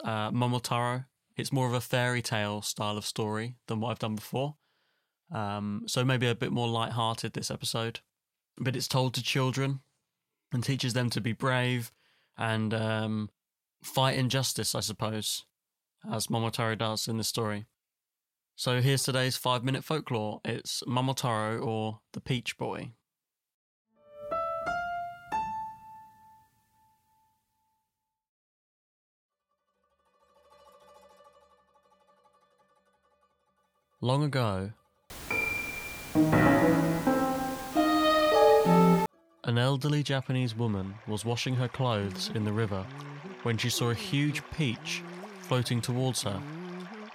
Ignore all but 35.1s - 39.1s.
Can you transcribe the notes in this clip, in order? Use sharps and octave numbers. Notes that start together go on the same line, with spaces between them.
D7
D#3
B1
C#4
E3
C4
D#4 D#5 F5
A4 D5 G#5
F3 C4 G4 A4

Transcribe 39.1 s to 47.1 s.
an elderly Japanese woman was washing her clothes in the river when she saw a huge peach floating towards her.